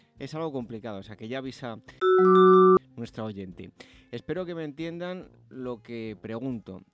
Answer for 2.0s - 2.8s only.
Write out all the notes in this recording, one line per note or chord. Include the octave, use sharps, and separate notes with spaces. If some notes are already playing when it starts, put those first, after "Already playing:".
F#4 E6
F#3
D6
F#4
D6
F#4